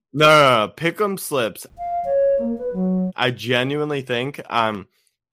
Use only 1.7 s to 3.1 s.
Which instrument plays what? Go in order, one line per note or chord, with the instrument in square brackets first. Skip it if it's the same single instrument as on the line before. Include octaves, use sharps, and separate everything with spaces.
[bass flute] F5
C#5
A#3
B4
F#3